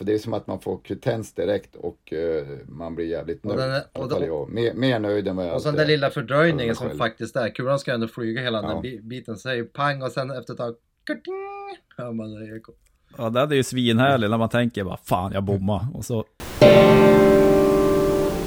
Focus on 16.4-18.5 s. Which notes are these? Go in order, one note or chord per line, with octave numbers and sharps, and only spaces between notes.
D3 D#3 F3 G3 A3